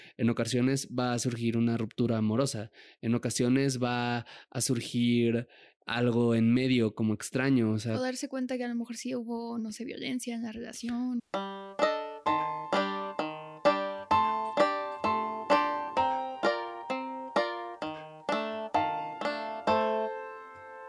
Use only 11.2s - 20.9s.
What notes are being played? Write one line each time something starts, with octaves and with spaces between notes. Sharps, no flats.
G3
D4 A4 D#5
D#3 A5 C6
G3 D4 G4 D5
D#3
G3 D4 G4 D5
A3 A5 C6
D4 G4 D5
A3 A5 C6
D4 G4 D5 A5 C6
C4 G5 A#5
F4 A#4 D5
C4
F4 A#4 D5
D#3
A3 D4
D#3 F5 A5
A3 D4
A3 A4 C5